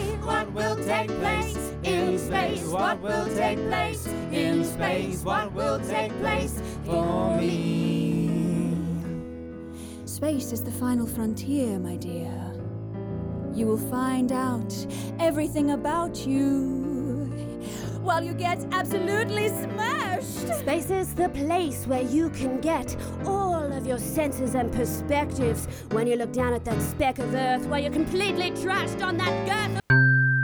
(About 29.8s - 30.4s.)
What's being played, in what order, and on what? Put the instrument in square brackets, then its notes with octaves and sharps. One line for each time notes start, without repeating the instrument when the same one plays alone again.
[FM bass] C3 [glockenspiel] G6